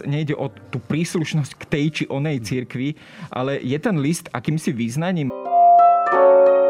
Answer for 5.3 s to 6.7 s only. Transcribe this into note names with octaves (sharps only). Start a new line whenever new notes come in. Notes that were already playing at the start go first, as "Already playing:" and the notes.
Already playing: G3 C4 D#5
F5
E5
D5
F#3 A3 C#4 D#5
D#5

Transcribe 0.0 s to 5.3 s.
nejde o tú príslušnosť k tej či onej cirkvi, ale je ten list akýmsi význaním,